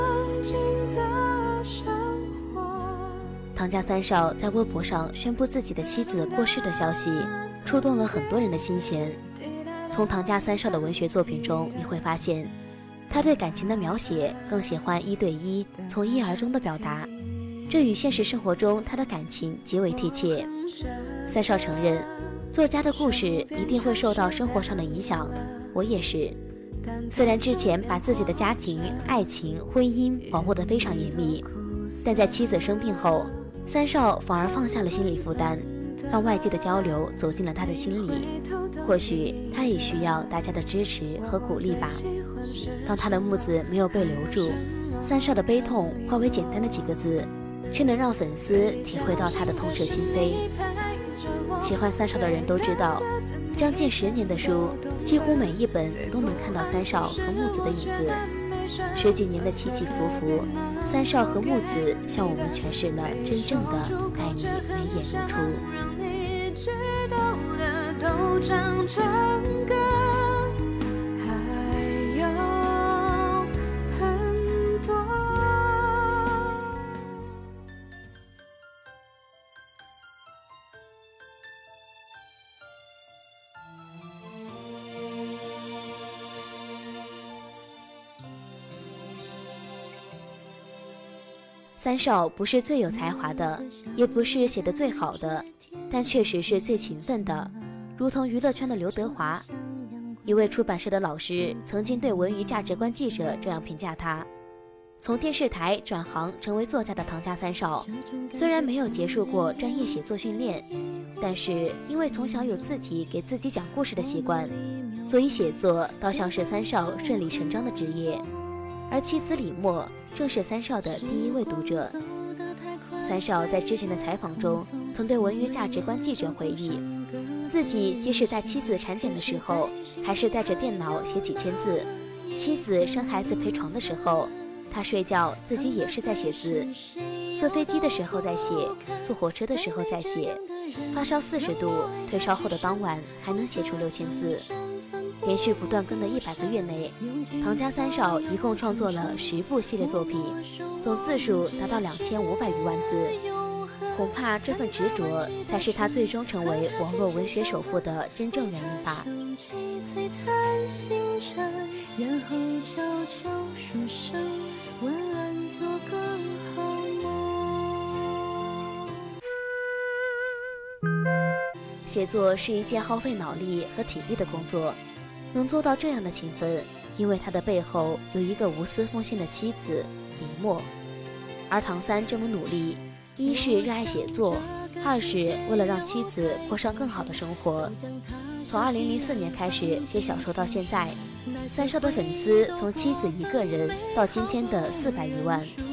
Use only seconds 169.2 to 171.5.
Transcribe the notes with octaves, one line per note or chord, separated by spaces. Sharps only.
B4
E3 G#4 G6
C5 F5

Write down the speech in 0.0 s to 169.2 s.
唐家三少在微博上宣布自己的妻子过世的消息，触动了很多人的心弦。从唐家三少的文学作品中，你会发现，他对感情的描写更喜欢一对一、从一而终的表达，这与现实生活中他的感情极为贴切。三少承认，作家的故事一定会受到生活上的影响，我也是。虽然之前把自己的家庭、爱情、婚姻保护得非常严密，但在妻子生病后，三少反而放下了心理负担。让外界的交流走进了他的心里，或许他也需要大家的支持和鼓励吧。当他的木子没有被留住，三少的悲痛化为简单的几个字，却能让粉丝体会到他的痛彻心扉。喜欢三少的人都知道，将近十年的书，几乎每一本都能看到三少和木子的影子。十几年的起起伏伏，三少和木子向我们诠释了真正的爱你眉眼如初。三少不是最有才华的，也不是写的最好的，但确实是最勤奋的，如同娱乐圈的刘德华。一位出版社的老师曾经对文娱价值观记者这样评价他：从电视台转行成为作家的唐家三少，虽然没有结束过专业写作训练，但是因为从小有自己给自己讲故事的习惯，所以写作倒像是三少顺理成章的职业。而妻子李默正是三少的第一位读者。三少在之前的采访中曾对文娱价值观记者回忆，自己即使带妻子产检的时候，还是带着电脑写几千字；妻子生孩子陪床的时候，他睡觉自己也是在写字；坐飞机的时候在写，坐火车的时候在写；发烧四十度退烧后的当晚还能写出六千字。连续不断更的一百个月内，唐家三少一共创作了十部系列作品，总字数达到两千五百余万字。恐怕这份执着，才是他最终成为网络文学首富的真正原因吧。然后悄悄说声晚安，做个好梦。